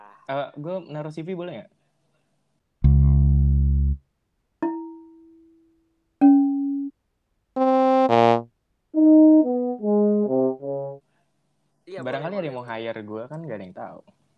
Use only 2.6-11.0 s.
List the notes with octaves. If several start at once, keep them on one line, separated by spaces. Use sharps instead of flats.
C#2
E4
C#4
C4
A#2
D#4
B3
G#3
C3
C#3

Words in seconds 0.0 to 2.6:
uh, gue naruh CV boleh nggak?